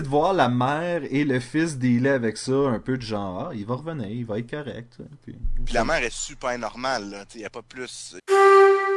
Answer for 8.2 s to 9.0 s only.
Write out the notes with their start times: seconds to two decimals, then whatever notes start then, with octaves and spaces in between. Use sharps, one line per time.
8.29 G4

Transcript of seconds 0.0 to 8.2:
de voir la mère et le fils dealer avec ça un peu de genre ah, il va revenir, il va être correct. Puis, Puis la mère est super normale là, il y a pas plus